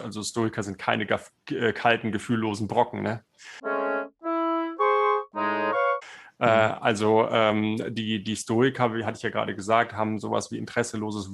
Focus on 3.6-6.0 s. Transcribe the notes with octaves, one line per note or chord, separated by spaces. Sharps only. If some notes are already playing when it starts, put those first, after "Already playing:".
G#3 A3 C4 C#4
E4
G#4 C5 C#6
A2 G#3 D#4
B4 C#5 F5 C#6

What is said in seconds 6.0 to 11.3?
Äh, mhm. also ähm, die, die Stoiker, wie hatte ich ja gerade gesagt, haben sowas wie interesseloses